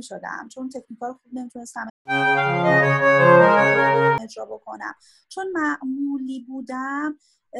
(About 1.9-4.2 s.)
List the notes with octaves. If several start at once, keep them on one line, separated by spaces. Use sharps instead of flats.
C#3 G5
C#3
F5
F3
C#3 D#5
C#3 C#5
C#3 C#5
F3 C5
G#3 A#4
C#3 C#5
C#3 A#4
C#3 A#4